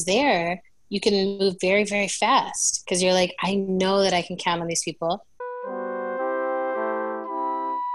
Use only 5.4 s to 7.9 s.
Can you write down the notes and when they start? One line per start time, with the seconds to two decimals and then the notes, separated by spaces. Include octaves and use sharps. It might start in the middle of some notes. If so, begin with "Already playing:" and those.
Already playing: B4
5.65 G3 B3 F#4 C5
6.18 C4 E4 G4
6.72 A3 E4 G4
7.25 C4 E4 G4 B5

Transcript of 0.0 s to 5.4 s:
there, you can move very, very fast because you're like, I know that I can count on these people.